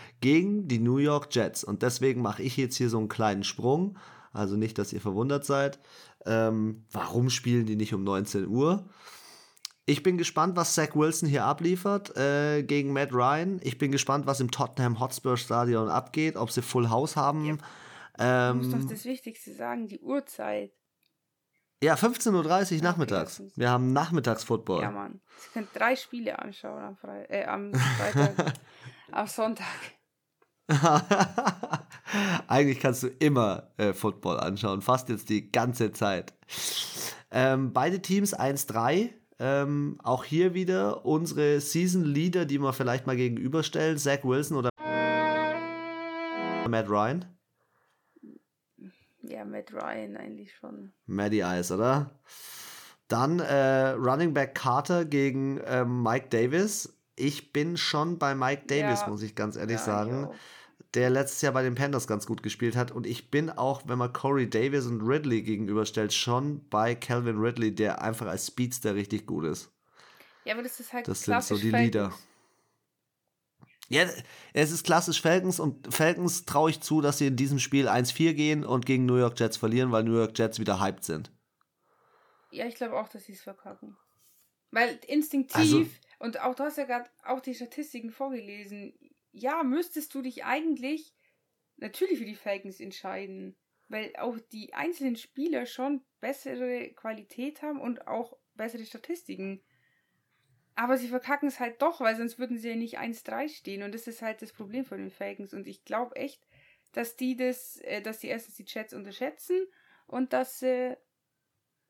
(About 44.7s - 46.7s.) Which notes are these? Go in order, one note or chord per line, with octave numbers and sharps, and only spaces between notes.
B2 G3 A#3 D#4
E4
F3 G#3 B3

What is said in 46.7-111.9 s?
Matt Ryan? Ja, Matt Ryan eigentlich schon. Matty Ice, oder? Dann äh, Running Back Carter gegen ähm, Mike Davis. Ich bin schon bei Mike Davis, Ja. muss ich ganz ehrlich Ja, sagen. ich. Der letztes Jahr bei den Panthers ganz gut gespielt hat. Und ich bin auch, wenn man Corey Davis und Ridley gegenüberstellt, schon bei Calvin Ridley, der einfach als Speedster richtig gut ist. Ja, aber das ist halt Das sind so die Falcons. Leader. Ja, es ist klassisch Falcons und Falcons traue ich zu, dass sie in diesem Spiel 1-4 gehen und gegen New York Jets verlieren, weil New York Jets wieder hyped sind. Ja, ich glaube auch, dass sie es verkacken. Weil instinktiv, Also- und auch du hast ja gerade auch die Statistiken vorgelesen, ja, müsstest du dich eigentlich natürlich für die Falcons entscheiden. Weil auch die einzelnen Spieler schon bessere Qualität haben und auch bessere Statistiken. Aber sie verkacken es halt doch, weil sonst würden sie ja nicht 1-3 stehen. Und das ist halt das Problem von den Falcons. Und ich glaube echt, dass die das, äh, dass die erstens die Chats unterschätzen und dass sie